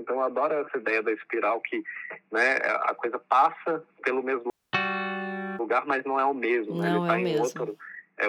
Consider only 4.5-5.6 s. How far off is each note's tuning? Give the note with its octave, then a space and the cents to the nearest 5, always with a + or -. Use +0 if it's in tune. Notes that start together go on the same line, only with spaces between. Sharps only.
G3 -15 F#4 +0